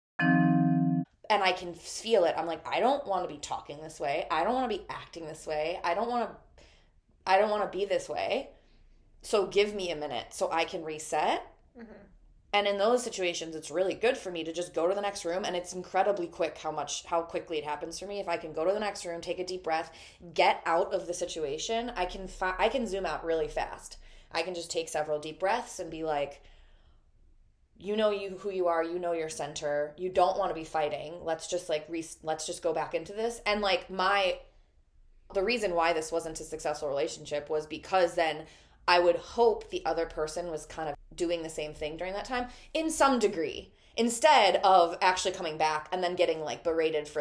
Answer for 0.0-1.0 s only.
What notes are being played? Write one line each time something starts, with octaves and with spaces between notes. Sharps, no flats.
D#3 F3 C4 D#4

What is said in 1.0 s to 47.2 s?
And i can feel it. I'm like i don't want to be talking this way. I don't want to be acting this way. I don't want to i don't want to be this way. So give me a minute so i can reset mm-hmm. And in those situations it's really good for me to just go to the next room and it's incredibly quick how much how quickly it happens for me. If i can go to the next room take a deep breath get out of the situation i can fi- i can zoom out really fast. I can just take several deep breaths and be like you know you who you are you know your center you don't want to be fighting let's just like re- let's just go back into this. And like my the reason why this wasn't a successful relationship was because then I would hope the other person was kind of doing the same thing during that time in some degree instead of actually coming back and then getting like berated for